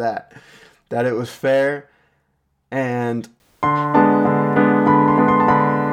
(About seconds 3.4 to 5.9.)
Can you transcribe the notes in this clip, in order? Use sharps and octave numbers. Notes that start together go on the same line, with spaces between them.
D3 C6
G#3 B3 D4 A5
D3
G#3 B3 D4
D3 B5
C6
G#3 B3 D4
C6
A5
D3 B5